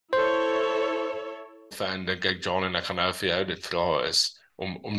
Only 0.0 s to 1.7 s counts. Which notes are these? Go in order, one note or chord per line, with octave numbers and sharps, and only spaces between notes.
E4 A4 C5 C#5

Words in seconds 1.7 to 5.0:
fan dink ek John en ek gaan nou vir jou dit vra is om om